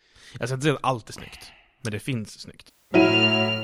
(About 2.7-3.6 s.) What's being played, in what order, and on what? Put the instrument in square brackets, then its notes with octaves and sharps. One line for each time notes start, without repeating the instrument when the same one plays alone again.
[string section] A2 F6 [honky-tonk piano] F#3 E4 D#7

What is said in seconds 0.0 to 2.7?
Jag ska inte säga att allt är snyggt, men det finns snyggt.